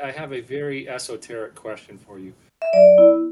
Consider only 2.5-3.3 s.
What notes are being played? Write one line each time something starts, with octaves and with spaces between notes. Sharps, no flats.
E5
F#3 D5
B3 E4